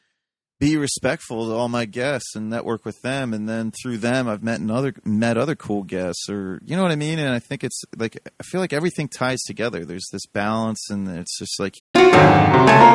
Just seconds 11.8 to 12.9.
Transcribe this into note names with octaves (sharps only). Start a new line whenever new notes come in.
F4 F#4
F2 G#2 D3 D#3 F#3
C3 F#3
C#2 A3 G#5 A5
A#3 F4 A#4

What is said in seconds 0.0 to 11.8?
be respectful to all my guests and network with them and then through them I've met another met other cool guests or you know what I mean and I think it's like I feel like everything ties together there's this balance and it's just like